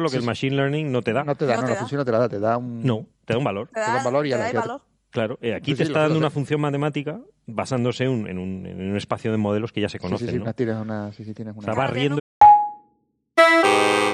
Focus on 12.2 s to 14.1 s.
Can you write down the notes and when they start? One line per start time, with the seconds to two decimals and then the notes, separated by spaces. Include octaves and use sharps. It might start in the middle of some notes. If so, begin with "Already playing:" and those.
12.41 G#5
13.37 E4
13.62 G#2 B2 G4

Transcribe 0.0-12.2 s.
lo que el Machine Learning no te da. No te da, no, la función no te la da, te da un. No, te da un valor. Te da, un valor y a valor. Claro, eh, aquí te está dando una función matemática basándose en, un, espacio de modelos que ya se conocen. Sí, sí, ¿no? tienes una, sí, tienes una... va riendo